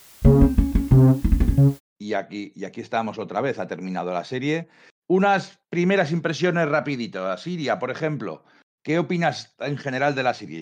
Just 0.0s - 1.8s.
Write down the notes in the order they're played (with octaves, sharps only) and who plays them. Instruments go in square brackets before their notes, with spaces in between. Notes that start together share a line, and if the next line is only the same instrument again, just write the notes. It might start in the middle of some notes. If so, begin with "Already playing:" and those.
[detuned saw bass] C#3 [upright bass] A#3
[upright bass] C4
C#4
C#4
[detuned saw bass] C3 [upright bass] C#4
[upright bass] D#4
C#4
C4
C#4
[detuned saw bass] C#3